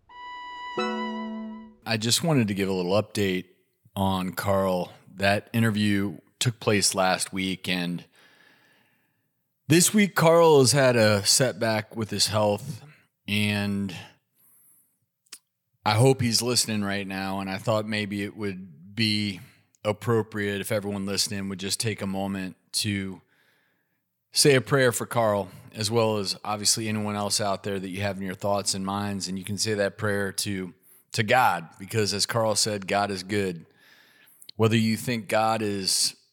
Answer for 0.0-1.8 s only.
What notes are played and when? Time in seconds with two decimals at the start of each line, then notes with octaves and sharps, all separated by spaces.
0.13 B5
0.77 A3 F#4 B4 E6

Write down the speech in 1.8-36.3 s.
I just wanted to give a little update on Carl. That interview took place last week, and this week, Carl has had a setback with his health, and I hope he's listening right now. And I thought maybe it would be appropriate if everyone listening would just take a moment to say a prayer for Carl, as well as obviously anyone else out there that you have in your thoughts and minds. And you can say that prayer to, to God, because as Carl said, God is good. Whether you think God is